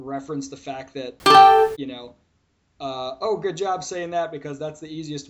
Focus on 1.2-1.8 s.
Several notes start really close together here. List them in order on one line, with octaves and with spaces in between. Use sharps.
G4 A4 G5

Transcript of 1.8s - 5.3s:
you know, uh, oh, good job saying that because that's the easiest